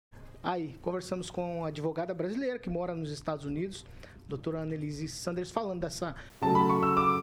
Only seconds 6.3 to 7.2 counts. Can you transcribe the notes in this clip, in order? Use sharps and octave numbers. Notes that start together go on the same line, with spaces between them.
C#3 F#3 A3 A5
B5
C#6
E6
D6